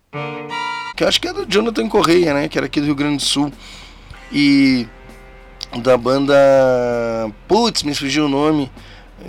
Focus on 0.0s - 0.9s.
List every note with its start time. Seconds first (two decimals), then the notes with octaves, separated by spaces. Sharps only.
0.12 D3 A#3
0.48 A#5 B5 D6 F6